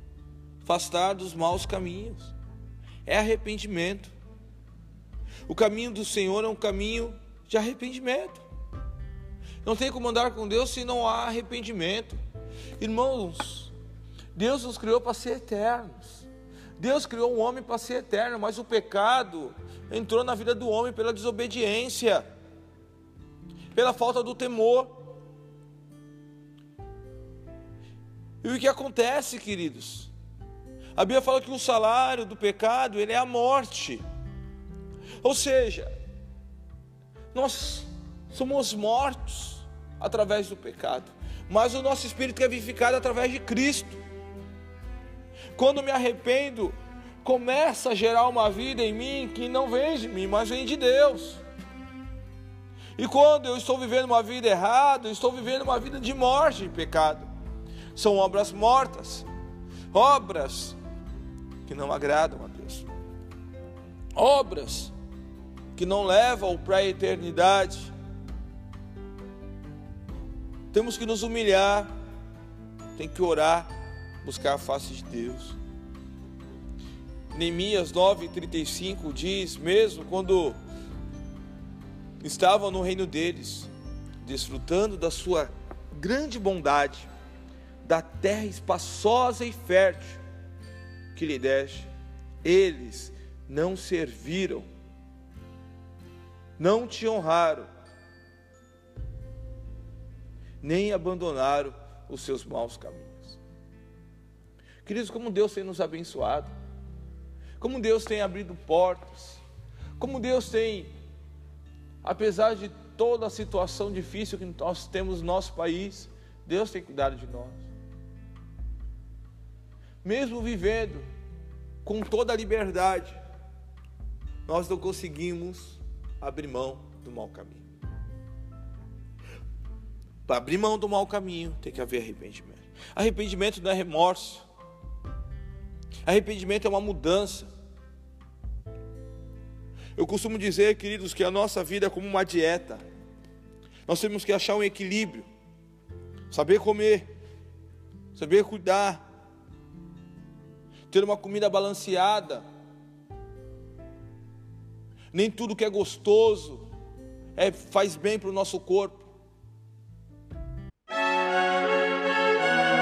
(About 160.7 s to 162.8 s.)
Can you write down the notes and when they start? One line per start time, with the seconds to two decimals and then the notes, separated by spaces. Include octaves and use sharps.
160.90 F#3 C#4 E5 A5
161.28 C#5 F#5
161.66 A4 C#5
162.02 A4 C#5
162.39 E3 B3 C#5 F#5